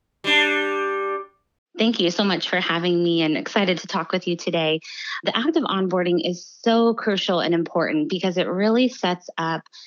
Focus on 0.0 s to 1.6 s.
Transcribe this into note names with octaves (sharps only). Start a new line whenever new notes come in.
G3 D4